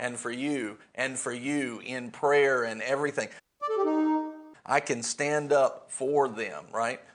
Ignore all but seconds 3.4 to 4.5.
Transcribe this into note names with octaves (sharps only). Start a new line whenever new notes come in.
D5
A4
G4
D#4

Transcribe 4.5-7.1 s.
I can stand up for them, right?